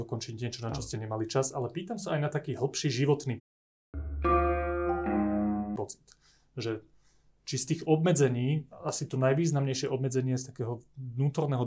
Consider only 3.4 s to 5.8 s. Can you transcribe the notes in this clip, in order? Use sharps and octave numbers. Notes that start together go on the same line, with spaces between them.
D2
F3 F4 D6
G5
G#2